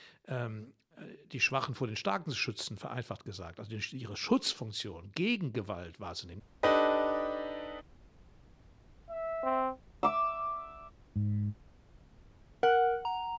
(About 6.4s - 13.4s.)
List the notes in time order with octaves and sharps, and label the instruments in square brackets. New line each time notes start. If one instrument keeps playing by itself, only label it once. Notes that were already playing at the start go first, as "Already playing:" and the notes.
[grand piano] D4 D#4 G4 A4 B4 D#5
[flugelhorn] E5
[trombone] C4
[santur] E5 D6 E6
[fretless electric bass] G#2
[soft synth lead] A#4 [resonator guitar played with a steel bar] F#5
[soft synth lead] A#5